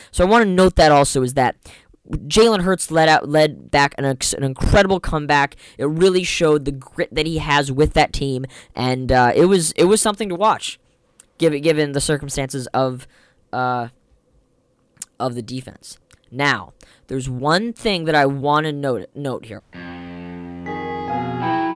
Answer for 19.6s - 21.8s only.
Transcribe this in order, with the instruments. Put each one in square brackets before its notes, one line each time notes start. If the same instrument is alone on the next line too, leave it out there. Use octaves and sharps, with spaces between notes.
[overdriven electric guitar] F2
[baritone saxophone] D#3 [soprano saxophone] G#4 [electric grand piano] B6
[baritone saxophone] B2 [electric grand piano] F5 G#5
[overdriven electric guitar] F#3 [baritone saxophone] E4 [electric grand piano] G5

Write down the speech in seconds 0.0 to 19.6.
So I want to note that also is that Jalen Hurts led out led back an, an incredible comeback. It really showed the grit that he has with that team, and uh, it was it was something to watch, given given the circumstances of uh, of the defense. Now, there's one thing that I want to note note here.